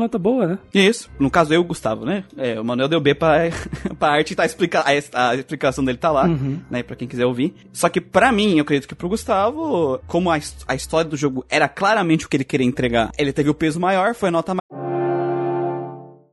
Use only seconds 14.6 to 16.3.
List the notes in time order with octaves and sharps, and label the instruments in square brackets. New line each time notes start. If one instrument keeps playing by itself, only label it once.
[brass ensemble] C#3 F3 A3 C4 D4 F4